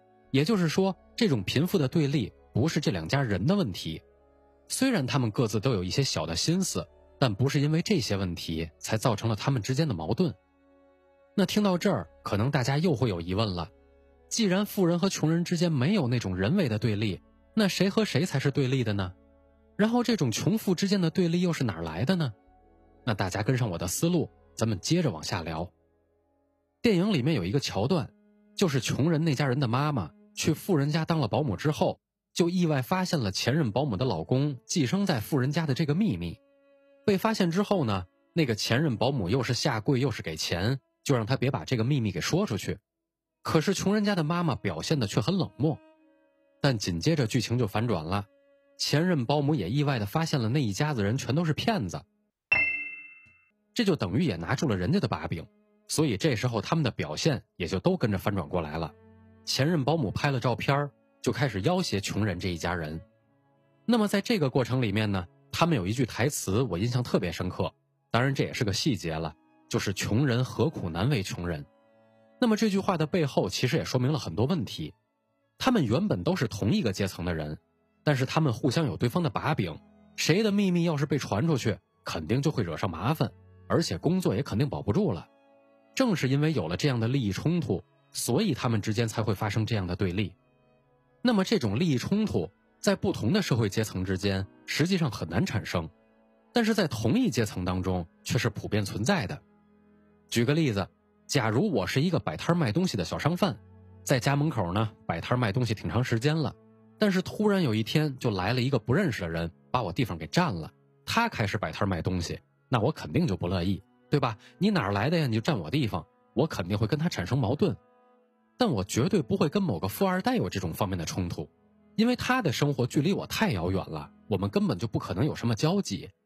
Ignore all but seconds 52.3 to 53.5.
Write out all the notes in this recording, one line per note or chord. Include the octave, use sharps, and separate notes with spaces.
C7 E7